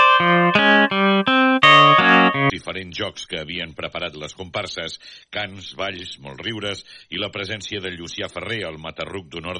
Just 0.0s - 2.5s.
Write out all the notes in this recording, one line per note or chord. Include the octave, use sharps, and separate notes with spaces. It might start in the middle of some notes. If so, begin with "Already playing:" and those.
Already playing: C5 D5
F3
G#3 C#4
G3
C4
D3 C#5 D#5
F#3 A#3 C#4
C#3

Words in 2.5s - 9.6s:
diferents jocs que havien preparat les comparses, cants, balls, molts riures i la presència de Llucià Macià Ferrer, el matarruc d'honor